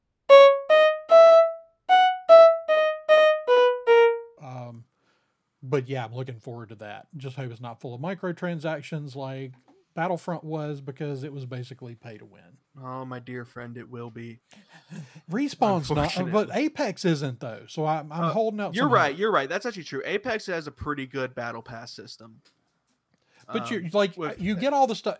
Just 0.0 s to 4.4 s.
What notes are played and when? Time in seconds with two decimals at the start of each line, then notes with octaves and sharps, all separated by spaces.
0.30 C#5
0.70 D#5
1.10 E5
1.90 F#5
2.29 E5
2.69 D#5
3.09 D#5
3.48 B4
3.88 A#4